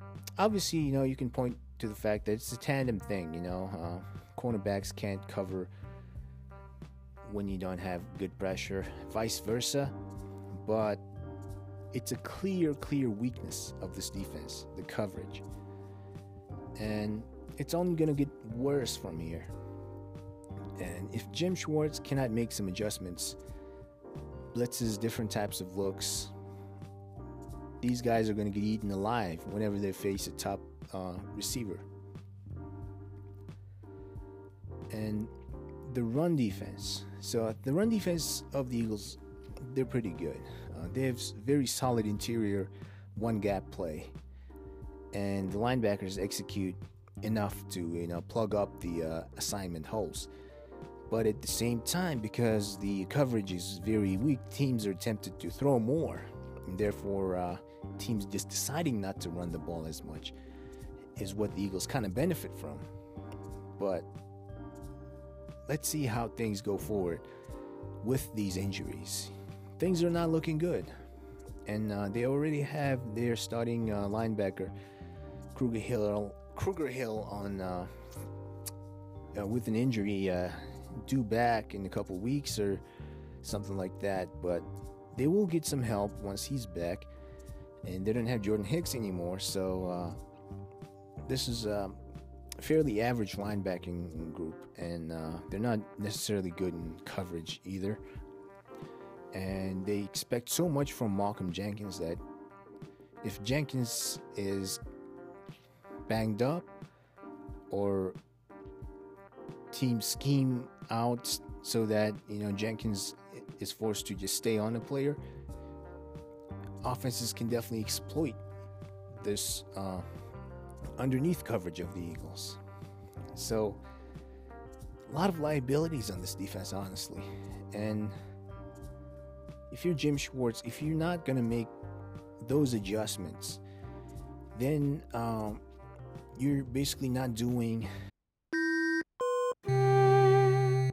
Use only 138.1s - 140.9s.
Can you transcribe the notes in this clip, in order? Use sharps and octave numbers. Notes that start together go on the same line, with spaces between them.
E4 G6 A#6
B4 C6
C3 G4